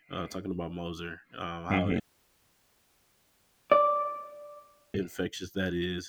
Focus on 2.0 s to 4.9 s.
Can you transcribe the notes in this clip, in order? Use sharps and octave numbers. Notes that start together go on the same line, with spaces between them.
D5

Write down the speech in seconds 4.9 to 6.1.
infectious that is.